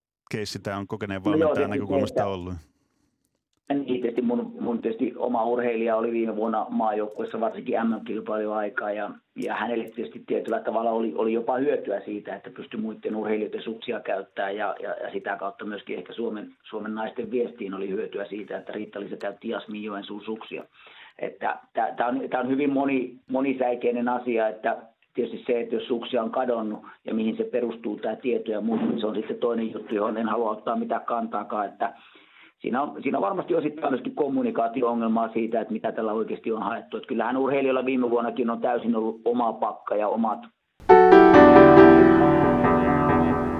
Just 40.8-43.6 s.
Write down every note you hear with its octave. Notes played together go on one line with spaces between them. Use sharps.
F#3 F#4 A4
F#3 E4 G4
E2 D4 F#4
D3 E4 G4
E2 E4 G4
F#3
D3
E2
E2
D3
E2
E2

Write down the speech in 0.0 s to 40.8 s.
keissi tämä on kokeneen valmentajan no näkökulmasta ollut? Niin, tietysti mun, mun tietysti oma urheilija oli viime vuonna maajoukkueessa varsinkin MM-kilpailu aikaa ja, ja hänelle tietysti tietyllä tavalla oli, oli jopa hyötyä siitä, että pystyi muiden urheilijoiden suksia käyttämään ja, ja, ja sitä kautta myöskin ehkä Suomen, Suomen naisten viestiin oli hyötyä siitä, että Riitta-Liisa käytti Jasmin Joensuun suksia. Että tämä on, tää on hyvin moni, monisäikeinen asia, että tietysti se, että jos suksia on kadonnut ja mihin se perustuu tämä tieto ja muu, niin se on sitten toinen juttu, johon en halua ottaa mitään kantaakaan, että siinä on, siinä on varmasti osittain myöskin kommunikaatio-ongelmaa siitä, että mitä tällä oikeasti on haettu. Että kyllähän urheilijoilla viime vuonnakin on täysin ollut oma pakka ja omat,